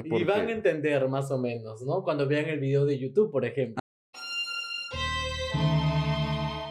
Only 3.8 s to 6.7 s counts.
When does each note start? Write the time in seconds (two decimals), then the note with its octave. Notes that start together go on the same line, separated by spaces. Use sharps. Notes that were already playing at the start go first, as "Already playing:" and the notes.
4.15 F6
4.93 D#1 C5 G6 B6
5.54 D2 D#3 A3 C#4 D#4 C6